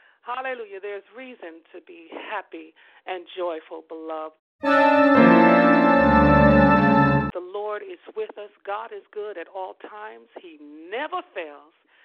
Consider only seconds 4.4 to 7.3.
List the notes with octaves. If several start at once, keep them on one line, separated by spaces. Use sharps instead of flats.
C#4 D4 D#5 A5 E6
F3 A#3 B3 E4 C5
D2 D3 G3
C#3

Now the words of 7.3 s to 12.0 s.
The Lord is with us. God is good at all times, He never fails.